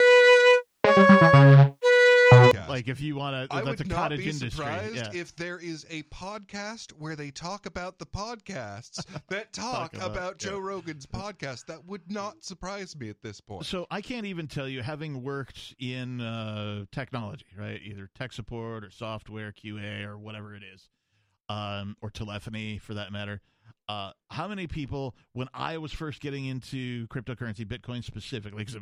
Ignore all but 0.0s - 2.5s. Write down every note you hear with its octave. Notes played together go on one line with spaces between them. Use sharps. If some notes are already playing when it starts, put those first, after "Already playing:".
Already playing: B4
G#3 C#5
G3
G3
E3
C#3
B4
B2